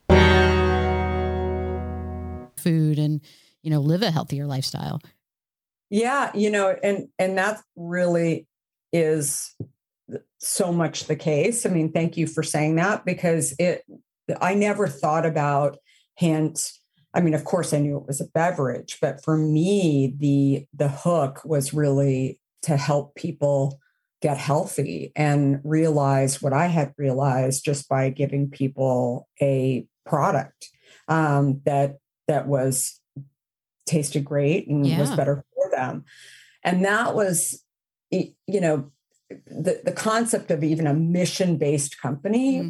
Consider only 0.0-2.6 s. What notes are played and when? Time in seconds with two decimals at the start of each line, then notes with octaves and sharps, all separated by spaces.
0.10 E2 B2 D#3 F#3 G3 F#4 C#5 A#5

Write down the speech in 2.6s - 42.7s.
food and you know live a healthier lifestyle. Yeah, you know, and and that really is so much the case. I mean, thank you for saying that because it I never thought about hint I mean, of course I knew it was a beverage, but for me the the hook was really to help people get healthy and realize what I had realized just by giving people a product um, that that was tasted great and was better for them. And that was, you know, the, the concept of even a mission based company Mhm.